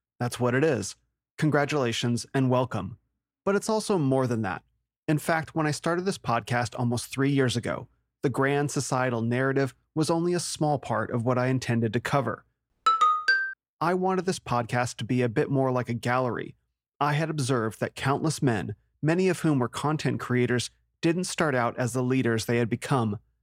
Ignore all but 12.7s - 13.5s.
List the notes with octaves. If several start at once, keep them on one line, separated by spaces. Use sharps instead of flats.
E6
D#6
G6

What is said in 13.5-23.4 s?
I wanted this podcast to be a bit more like a gallery. I had observed that countless men, many of whom were content creators, didn't start out as the leaders they had become.